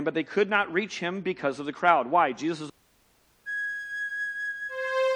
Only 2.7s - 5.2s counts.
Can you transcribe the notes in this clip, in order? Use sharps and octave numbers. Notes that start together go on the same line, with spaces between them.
G#6
C5